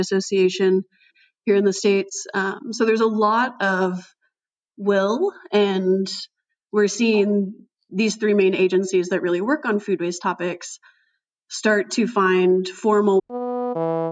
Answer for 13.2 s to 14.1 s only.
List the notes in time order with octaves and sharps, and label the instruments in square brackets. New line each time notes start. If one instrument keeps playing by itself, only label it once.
[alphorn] B3
E3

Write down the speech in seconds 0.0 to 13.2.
association here in the States. Um, so there's a lot of will, and we're seeing these three main agencies that really work on food waste topics start to find formal